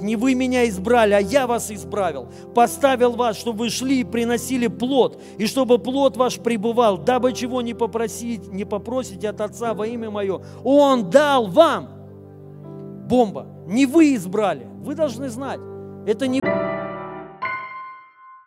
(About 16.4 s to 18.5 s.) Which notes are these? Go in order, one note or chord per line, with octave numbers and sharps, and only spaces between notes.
B1 D#3 G3 E4 D5 B6
C6 F#6 C7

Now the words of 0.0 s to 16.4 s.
Не вы меня избрали, а я вас избравил. Поставил вас, чтобы вы шли и приносили плод, и чтобы плод ваш пребывал, дабы чего не попросить, не попросите от Отца во имя Мое. Он дал вам. Бомба. Не вы избрали. Вы должны знать. Это не